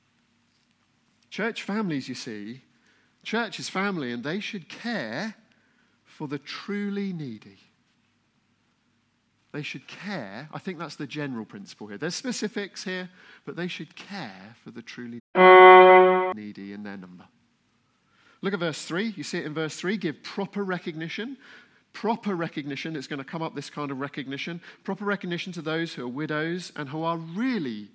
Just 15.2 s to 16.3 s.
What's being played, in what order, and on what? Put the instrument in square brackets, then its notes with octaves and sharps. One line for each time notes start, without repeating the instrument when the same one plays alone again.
[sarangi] F#3